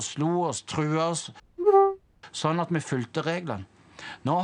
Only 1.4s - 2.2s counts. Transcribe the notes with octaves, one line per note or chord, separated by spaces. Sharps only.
F4
G#4
G4